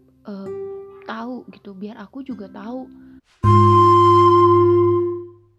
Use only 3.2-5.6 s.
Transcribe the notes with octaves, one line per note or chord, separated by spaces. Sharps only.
G#2 F4 C6